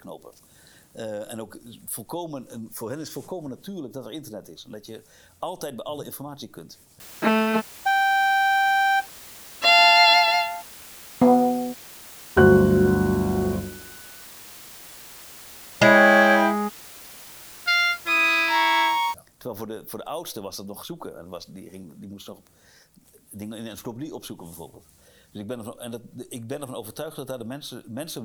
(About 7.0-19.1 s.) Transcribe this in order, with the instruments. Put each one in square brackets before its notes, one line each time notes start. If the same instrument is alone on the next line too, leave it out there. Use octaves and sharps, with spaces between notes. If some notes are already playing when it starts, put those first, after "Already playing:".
[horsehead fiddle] A3
[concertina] G5
[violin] F5 A5
[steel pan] B3
[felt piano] G1 D2 F#3 F#4 C5 F#6
[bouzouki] G#3 [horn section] E4 G5 [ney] C#5
[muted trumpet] F5
[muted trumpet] E4 [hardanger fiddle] D#6
[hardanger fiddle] A#5 C#6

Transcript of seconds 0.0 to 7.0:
knopen. Eh, en ook volkomen, een- voor hen is volkomen natuurlijk dat er internet is. En dat je altijd bij alle informatie kunt.